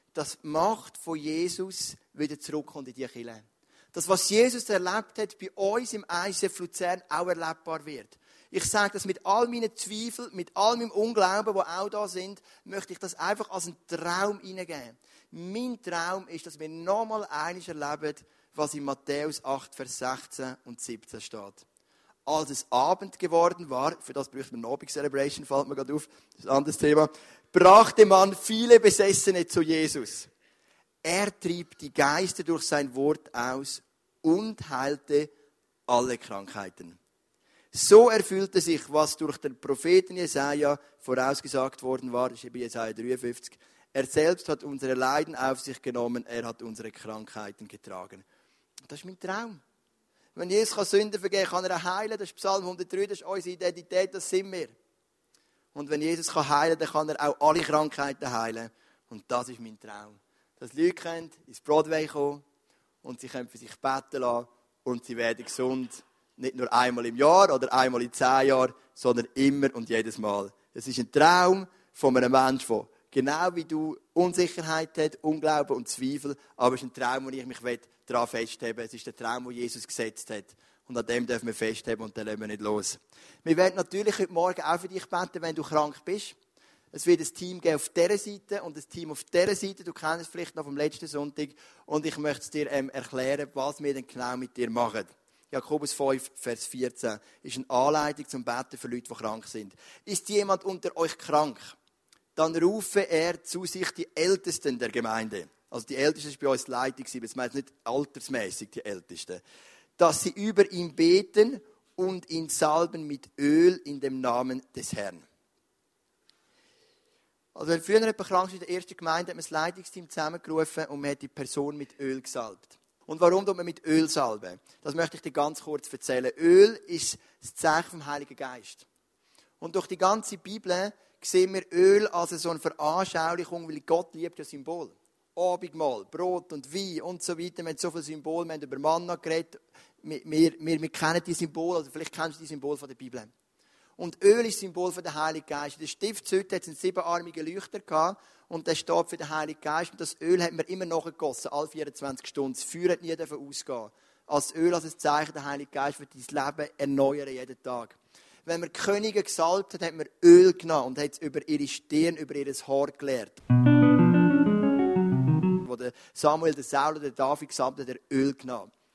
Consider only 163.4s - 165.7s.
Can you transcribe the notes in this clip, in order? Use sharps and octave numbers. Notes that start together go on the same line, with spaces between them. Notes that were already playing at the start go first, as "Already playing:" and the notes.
B2
D4
B3
F3
D4
C#4
G#3
C#4
F#4
F#3
C3
D#3
F#3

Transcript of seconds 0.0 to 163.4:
dass die Macht von Jesus wieder zurückkommt in die Kirche. Das, was Jesus erlebt hat, bei uns im ICF Luzern auch erlebbar wird. Ich sage das mit all meinen Zweifeln, mit all meinem Unglauben, wo auch da sind, möchte ich das einfach als einen Traum hineingeben. Mein Traum ist, dass wir nochmal eines erleben, was in Matthäus 8, Vers 16 und 17 steht. Als es Abend geworden war, für das bräuchte man eine Abend-Celebration, fällt mir gerade auf, das ist ein anderes Thema, brachte man viele Besessene zu Jesus. Er trieb die Geister durch sein Wort aus und heilte alle Krankheiten. So erfüllte sich, was durch den Propheten Jesaja vorausgesagt worden war, das ist Jesaja 53. Er selbst hat unsere Leiden auf sich genommen, er hat unsere Krankheiten getragen. Das ist mein Traum. Wenn Jesus Sünden vergeben kann, er heilen. Das ist Psalm 103, das ist unsere Identität, das sind wir. Und wenn Jesus kann heilen dann kann er auch alle Krankheiten heilen. Und das ist mein Traum. Dass Leute können ins Broadway kommen und sie können für sich beten lassen und sie werden gesund. Nicht nur einmal im Jahr oder einmal in zehn Jahren, sondern immer und jedes Mal. Es ist ein Traum von einem Menschen, der genau wie du Unsicherheit hat, Unglauben und Zweifel, aber es ist ein Traum, wo ich mich daran festheben will. Es ist der Traum, den Jesus gesetzt hat. Und an dem dürfen wir festheben und dann lassen wir nicht los. Wir werden natürlich heute Morgen auch für dich beten, wenn du krank bist. Es wird ein Team geben auf dieser Seite und ein Team auf dieser Seite. Du kennst es vielleicht noch vom letzten Sonntag. Und ich möchte es dir ähm, erklären, was wir denn genau mit dir machen. Jakobus 5, Vers 14 ist eine Anleitung zum Beten für Leute, die krank sind. Ist jemand unter euch krank? Dann rufe er zu sich die Ältesten der Gemeinde. Also die Ältesten ist bei uns die Leitung, das meint nicht altersmäßig die Ältesten dass sie über ihn beten und ihn salben mit Öl in dem Namen des Herrn. Also wenn früher jemand krank ist in der ersten Gemeinde, hat man das Leitungsteam zusammengerufen und man hat die Person mit Öl gesalbt. Und warum tut man mit Öl salben? Das möchte ich dir ganz kurz erzählen. Öl ist das Zeichen vom Heiligen Geist. Und durch die ganze Bibel sehen wir Öl als so eine Veranschaulichung, weil Gott liebt ja Symbol. Abendmahl, Brot und Wein und so weiter. Wir haben so viele Symbole, wir haben über Manna geredet. Wir, wir, wir, kennen die Symbole, also vielleicht kennst du die Symbole von der Bibel. Und Öl ist Symbol für den Heiligen Geist. Der Stiftshütte hat einen siebenarmigen Leuchter gehabt und der steht für den Heiligen Geist. Und das Öl hat man immer nachgegossen, alle 24 Stunden. Das Feuer hat nie ausgehen. Als Öl, als ein Zeichen, der Heilige Geist wird dein Leben erneuern jeden Tag wenn man Könige gesalbt hat, hat man Öl genommen und hat es über ihre Stirn, über ihr Haar gelehrt.